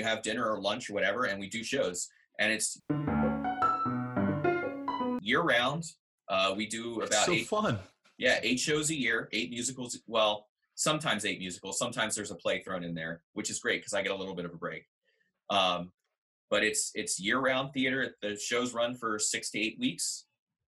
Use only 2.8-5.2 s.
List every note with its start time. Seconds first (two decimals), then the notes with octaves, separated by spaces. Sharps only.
2.90 D3
3.07 D2
3.23 C#4
3.44 F#5
3.62 E6
3.85 B2
4.17 G2
4.28 D3
4.44 F4
4.63 C#4
4.88 B5
5.00 B3